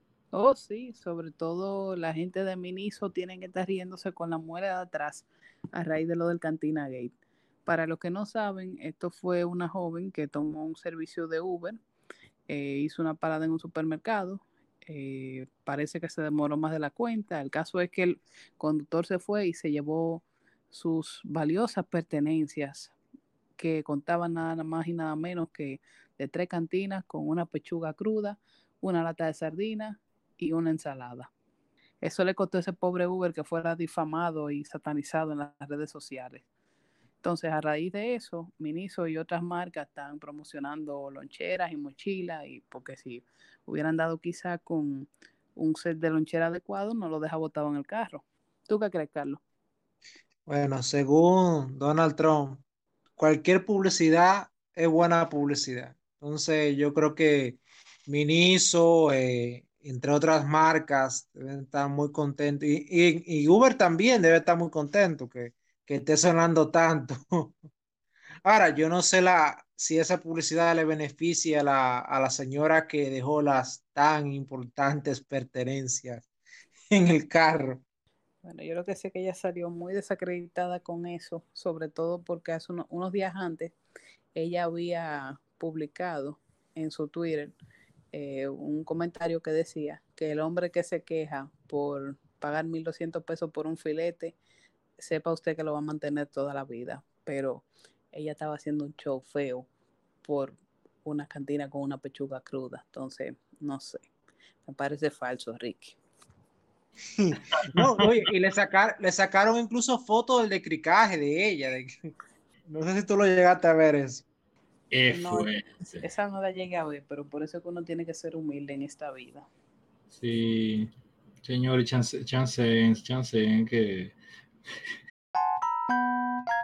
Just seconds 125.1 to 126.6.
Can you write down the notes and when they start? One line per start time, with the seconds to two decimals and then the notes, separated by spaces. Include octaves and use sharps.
125.35 F#5 G#5 A5 C6
125.62 A#5 B5 E6
125.89 B3 F#5 B5 G6
126.47 F5 A#5 G#6